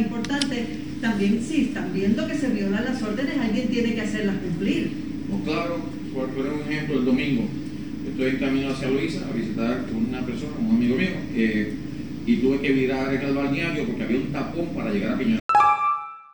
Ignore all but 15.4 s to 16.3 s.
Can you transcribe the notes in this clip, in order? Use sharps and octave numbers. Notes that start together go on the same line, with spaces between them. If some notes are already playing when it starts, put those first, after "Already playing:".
E6
G#5
D6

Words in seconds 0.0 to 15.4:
es importante, también si están viendo que se violan las órdenes, alguien tiene que hacerlas cumplir. Pues claro, por un ejemplo, el domingo estoy en camino hacia Luisa a visitar una persona, un amigo mío, eh, y tuve que virar en el balneario porque había un tapón para llegar a Piñón.